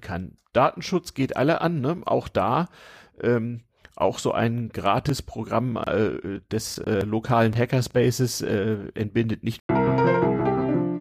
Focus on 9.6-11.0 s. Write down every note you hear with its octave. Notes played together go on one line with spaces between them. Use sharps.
C2
A#4
C3
A#4
F3 C5
A#4
C2 G#4
C2
G4
C3
D4
F3